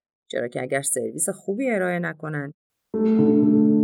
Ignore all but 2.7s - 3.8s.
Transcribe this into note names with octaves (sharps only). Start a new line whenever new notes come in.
A3
D3
A3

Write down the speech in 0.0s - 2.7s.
چرا که اگر سرویس خوبی ارائه نکنند